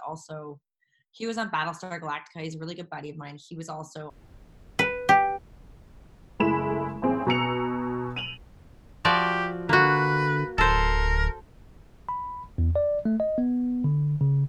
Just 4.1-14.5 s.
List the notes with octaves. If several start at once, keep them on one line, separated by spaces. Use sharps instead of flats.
B4
G4
F#1 G#3 A3 E4 B5 E7
A1 C4 G#4
B2 G#5 A#5 E6 C#7 F7
D#7 F7 F#7
F3 F#4 G4 D5
D3 A#3 F#4 B4
D1 A4 A#4 C5
B5
E2
D5
A3
D#5
B3
D3
C#3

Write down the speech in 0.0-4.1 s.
also he was on Battlestar Galactica. He's a really good buddy of mine. He was also